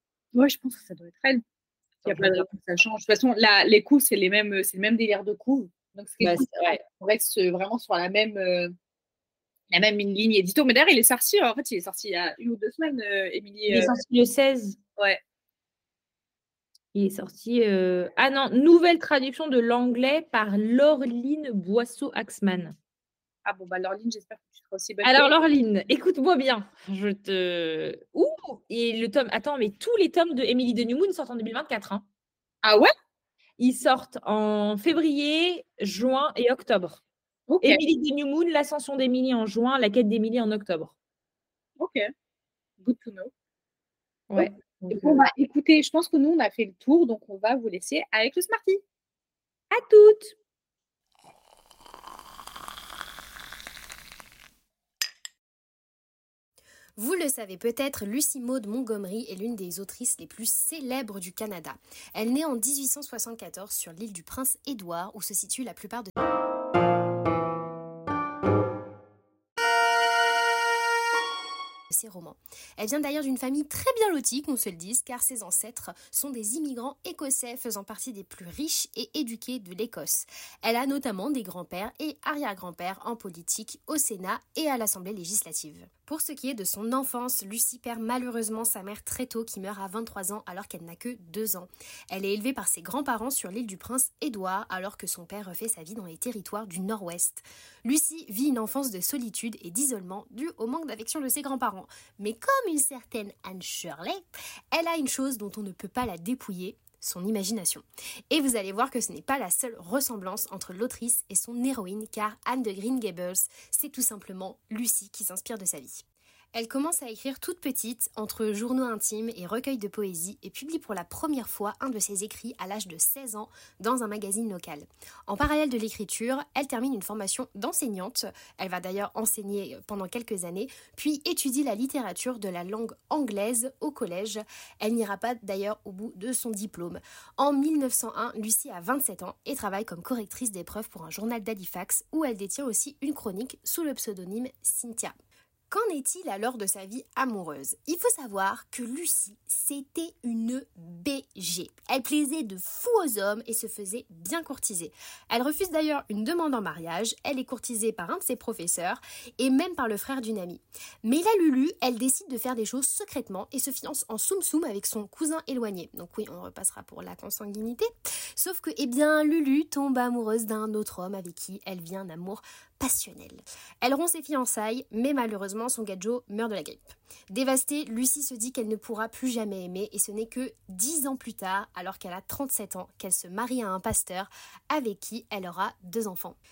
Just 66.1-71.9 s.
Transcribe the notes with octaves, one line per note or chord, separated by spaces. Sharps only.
A#3 C4 D#4 E4
A#2 F3 F5
E3
D4 G5
G#2 B2 G3
A#4 F5 F#6
C#6